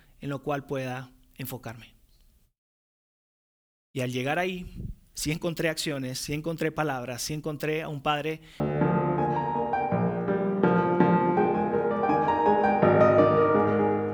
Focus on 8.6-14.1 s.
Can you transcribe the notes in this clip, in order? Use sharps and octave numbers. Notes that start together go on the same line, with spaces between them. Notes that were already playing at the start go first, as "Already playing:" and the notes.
Already playing: D2
F3
A#3 G#5
A#5
A#3 G#5
G5
A#1
G3
F3
F3
G#3 G5
G#5
G#3 A#4
D5
G5
D#3 G#5
A#5
G#3 G#5
G5
G#1 D#5
D#5
D#3 D5
A#4
G#2 G#4
G#4